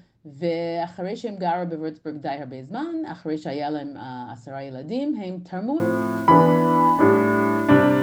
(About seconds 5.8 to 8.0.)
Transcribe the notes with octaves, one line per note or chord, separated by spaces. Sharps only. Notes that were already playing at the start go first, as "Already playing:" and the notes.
Already playing: A2 F3 C4
E3 B3 D4 B5
A2 G3 D4
C3 G3 D4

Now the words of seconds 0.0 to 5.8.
ואחרי שהם גרו בוורצבורג די הרבה זמן, אחרי שהיה להם uh, עשרה ילדים, הם תרמו